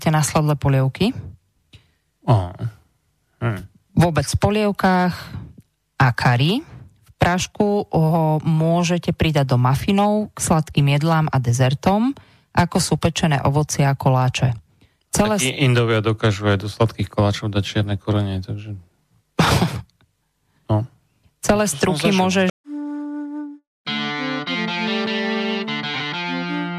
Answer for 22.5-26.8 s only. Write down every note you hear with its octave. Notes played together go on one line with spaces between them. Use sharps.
D4
D3 A3
C4
F3 C4
A3
F3
A3
G3
G3
D3
D3
C3
D3
F3
C4
D4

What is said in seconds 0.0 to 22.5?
tie nasladlé polievky. Oh. Hm. Vôbec v polievkách a kari. Prášku ho môžete pridať do mafinov, k sladkým jedlám a dezertom, ako sú pečené ovocie a koláče. Celé... Takí Indovia dokážu aj do sladkých koláčov dať čierne korenie, takže... No. Celé struky môžeš